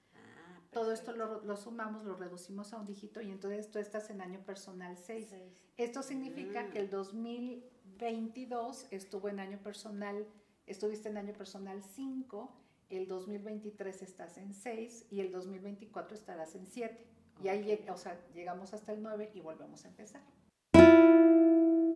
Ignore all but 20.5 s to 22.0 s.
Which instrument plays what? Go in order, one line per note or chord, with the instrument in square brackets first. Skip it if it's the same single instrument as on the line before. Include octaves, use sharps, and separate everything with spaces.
[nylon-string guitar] E4 F4